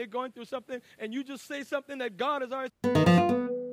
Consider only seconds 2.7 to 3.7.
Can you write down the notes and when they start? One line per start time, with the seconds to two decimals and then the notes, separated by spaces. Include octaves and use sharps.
2.84 B3
2.95 D#3
3.06 F3
3.18 F4
3.29 B3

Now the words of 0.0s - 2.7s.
they're going through something, and you just say something that God has already